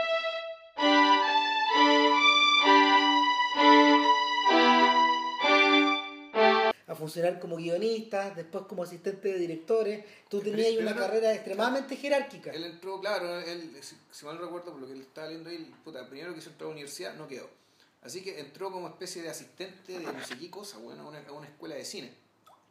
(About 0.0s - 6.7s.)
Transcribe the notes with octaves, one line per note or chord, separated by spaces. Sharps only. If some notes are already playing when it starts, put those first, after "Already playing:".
Already playing: E5
D4 G4 B5
A5
D4 A4 B5
D6
D4 G4 B5
D4 A4 B5
B5
B3 E4 G4
D4 G4 D6
A3 G4